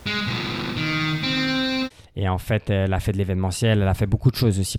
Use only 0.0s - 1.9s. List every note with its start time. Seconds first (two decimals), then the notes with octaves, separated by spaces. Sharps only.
0.06 G#3
0.27 B2 F3
0.77 D#3
1.23 C4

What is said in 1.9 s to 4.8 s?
et en fait, elle a fait de l'événementiel, elle a fait beaucoup de choses aussi